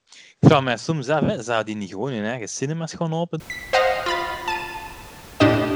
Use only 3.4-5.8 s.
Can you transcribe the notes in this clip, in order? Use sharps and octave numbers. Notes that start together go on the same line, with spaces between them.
B6
C5 D#5 F5 F#5 A#6
F4 B5 A6
A5 D#7
A2 D4 G4 D#5 E7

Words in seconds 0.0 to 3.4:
Ik vraag mij soms af, hè, zou die niet gewoon hun eigen cinemas gaan open